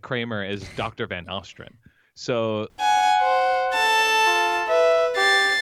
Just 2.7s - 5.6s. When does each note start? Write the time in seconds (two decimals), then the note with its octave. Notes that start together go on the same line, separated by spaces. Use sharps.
2.80 F#5 G#5
3.21 C5
3.74 A4 A5
4.27 F4
4.68 B4 E5
5.17 G4 A6 C7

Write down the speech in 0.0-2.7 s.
Kramer is Dr. Van Nostrand. So